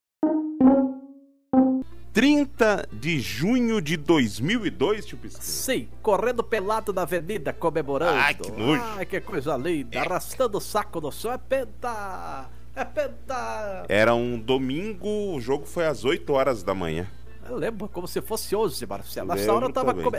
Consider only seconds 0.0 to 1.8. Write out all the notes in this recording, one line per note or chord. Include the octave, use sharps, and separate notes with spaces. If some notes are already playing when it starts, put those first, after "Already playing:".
D#4
C4
C#4
C4